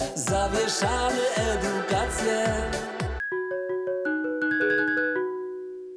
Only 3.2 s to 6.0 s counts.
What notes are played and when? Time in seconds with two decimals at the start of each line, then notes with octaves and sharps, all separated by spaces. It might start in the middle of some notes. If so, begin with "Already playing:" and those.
Already playing: G#6
3.32 F#4
3.51 C#5
3.69 F#4
3.87 C#5
4.05 D#4 F#6
4.24 B4
4.42 D#4 F#6
4.51 G#6
4.60 G#4 B4 F#6
4.70 G#6
4.78 D#4 F#6
4.88 G#6
4.97 B4 F#6
5.16 F#4